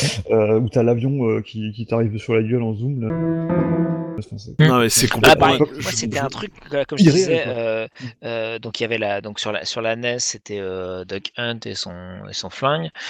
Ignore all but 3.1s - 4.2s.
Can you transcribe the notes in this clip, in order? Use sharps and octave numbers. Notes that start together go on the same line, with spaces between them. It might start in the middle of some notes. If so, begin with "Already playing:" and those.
Already playing: E3
F3
E3